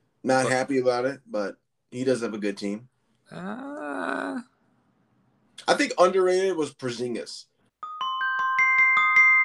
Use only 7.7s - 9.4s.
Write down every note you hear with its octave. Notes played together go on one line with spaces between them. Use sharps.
D#6
C6
G6
C6
C7
C7
D#6
C7